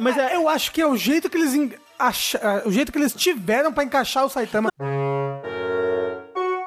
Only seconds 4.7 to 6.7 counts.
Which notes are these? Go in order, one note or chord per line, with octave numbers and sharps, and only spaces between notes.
C#3
F#2 A2 A#4
F#4 C#6